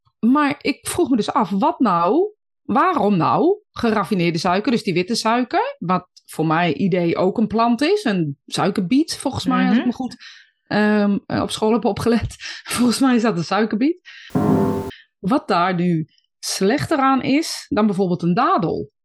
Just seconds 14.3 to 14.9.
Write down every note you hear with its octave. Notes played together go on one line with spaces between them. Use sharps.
G#1 G#2
F2
G2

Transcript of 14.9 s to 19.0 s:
Wat daar nu slechter aan is dan bijvoorbeeld een dadel.